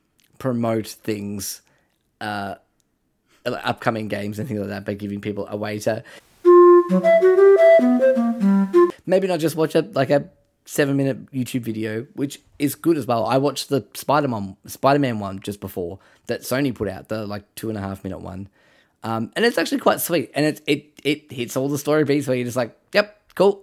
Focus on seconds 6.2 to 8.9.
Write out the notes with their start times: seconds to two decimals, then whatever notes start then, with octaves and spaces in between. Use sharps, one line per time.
6.45 F4
6.89 F#3
7.03 E5
7.22 F#4
7.37 G4
7.57 E5
7.80 B3
8.01 C5
8.16 A#3
8.40 G3
8.74 F4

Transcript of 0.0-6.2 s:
promote things uh upcoming games and things like that by giving people a way to